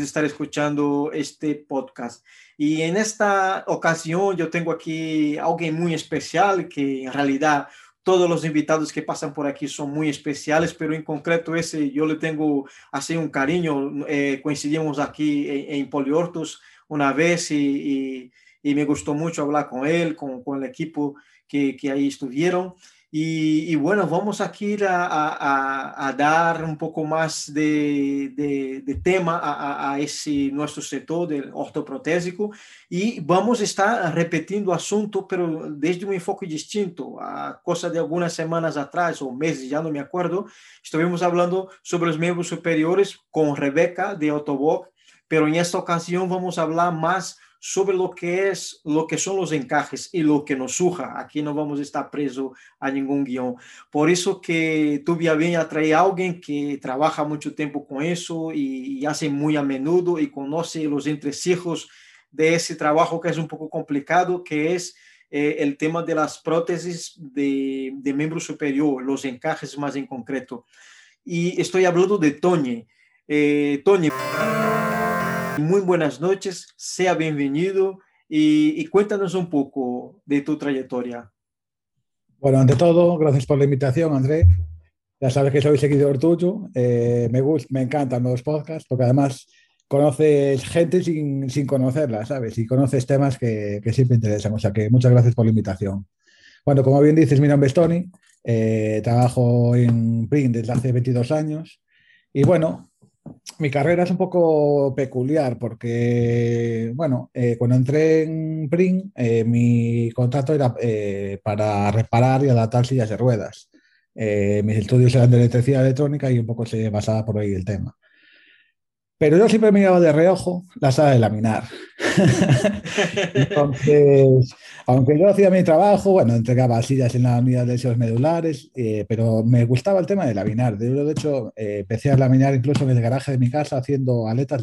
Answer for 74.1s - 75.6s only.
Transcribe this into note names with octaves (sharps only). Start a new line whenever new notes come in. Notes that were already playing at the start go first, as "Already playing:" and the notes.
Already playing: C3
D4
D#3
A3
F2
F2
C3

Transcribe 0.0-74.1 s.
estar escuchando este podcast. Y en esta ocasión yo tengo aquí a alguien muy especial que en realidad todos los invitados que pasan por aquí son muy especiales, pero en concreto ese yo le tengo así un cariño. Eh, coincidimos aquí en, en Poliortos una vez y, y y me gustó mucho hablar con él, con, con el equipo que, que, ahí estuvieron. Y, bueno, vamos aquí a, a, a, dar un poco más de, tema a, ese nuestro sector del ortoprotésico y vamos a estar repetiendo asunto, pero desde un enfoque distinto. A cosa de algunas semanas atrás o meses, ya no me acuerdo, estuvimos hablando sobre los miembros superiores con Rebeca de Autoboc, pero en esta ocasión vamos a hablar más lo que es lo que son los encajes y lo que nos suja. Aquí no vamos a estar preso a ningún guion. Por eso que tuve a bien atraer a alguien que trabaja mucho tiempo con eso y, y hace muy a menudo y conoce los entresijos de ese trabajo que es un poco complicado, que es eh, el tema de las prótesis de, de miembro superior, los encajes más en concreto. Y estoy hablando de Tony. Eh, Tony,